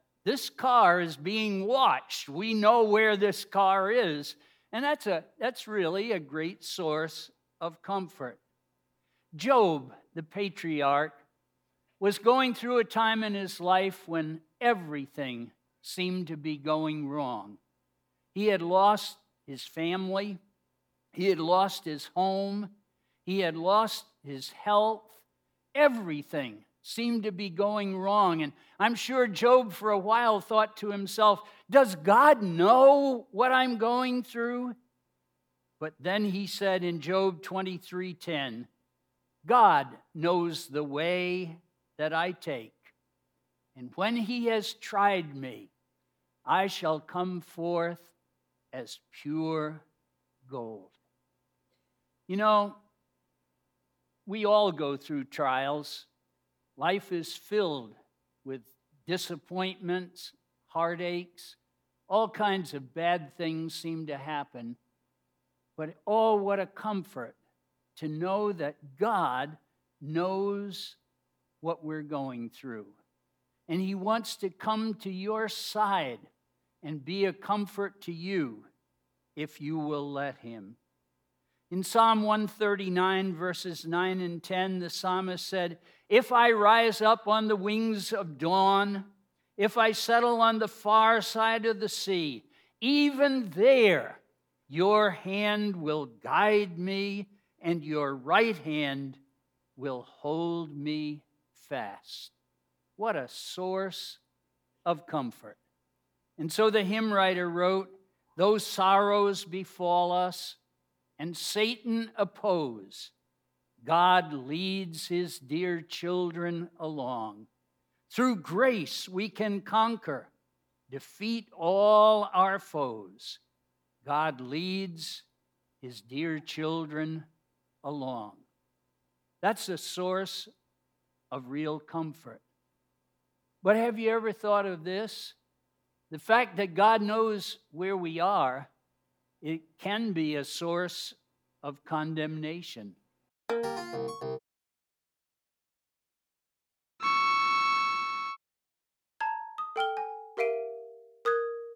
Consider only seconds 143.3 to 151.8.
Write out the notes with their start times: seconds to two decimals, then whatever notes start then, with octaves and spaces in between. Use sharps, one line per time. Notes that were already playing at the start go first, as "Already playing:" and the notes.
143.49 A#3
143.63 G3 A#4
143.77 F4
143.93 C2
144.08 C#6
144.22 C2
147.02 C#6 E6
149.20 A5 A#5 G#6
149.58 D#6
149.76 A4 G5 F6 G7
149.97 G#5
150.37 G4 A#4 E5 F5 D7 D#7
151.25 A#4 D#6 F#6 G#6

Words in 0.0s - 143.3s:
this car is being watched. We know where this car is. And that's, a, that's really a great source of comfort. Job, the patriarch, was going through a time in his life when everything seemed to be going wrong. He had lost his family, he had lost his home, he had lost his health, everything seemed to be going wrong. And I'm sure Job, for a while, thought to himself, Does God know what I'm going through? But then he said in Job 23:10, God knows the way that I take. And when he has tried me, I shall come forth as pure gold. You know, we all go through trials. Life is filled with disappointments, heartaches, all kinds of bad things seem to happen. But oh, what a comfort to know that God knows what we're going through. And He wants to come to your side and be a comfort to you if you will let Him. In Psalm 139, verses 9 and 10, the psalmist said, If I rise up on the wings of dawn, if I settle on the far side of the sea, even there your hand will guide me, and your right hand will hold me fast. What a source of comfort. And so the hymn writer wrote, Those sorrows befall us and Satan oppose, God leads his dear children along. Through grace we can conquer, defeat all our foes. God leads his dear children along. That's the source of real comfort. But have you ever thought of this? The fact that God knows where we are it can be a source of condemnation.